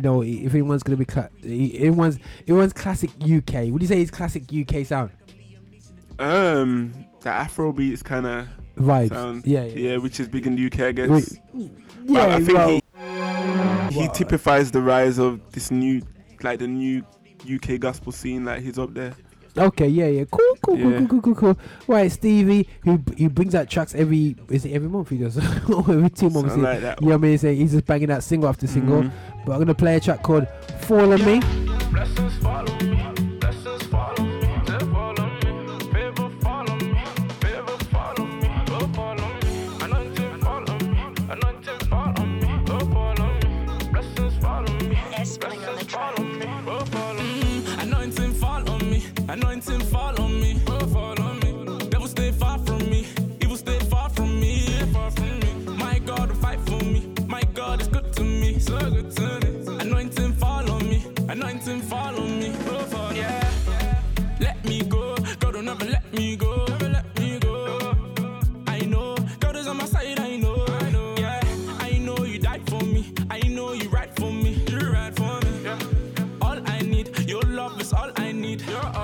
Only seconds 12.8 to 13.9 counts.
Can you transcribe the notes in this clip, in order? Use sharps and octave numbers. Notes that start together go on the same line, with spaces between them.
F#3 C5 G#5 D7
G#2 F#3 G3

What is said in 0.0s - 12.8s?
know, if anyone's gonna be cla- anyone's anyone's classic UK. Would you say it's classic UK sound? Um, the Afrobeats kind of sound, Yeah, yeah. yeah, which is big in the UK, I guess. But yeah, I think well, he,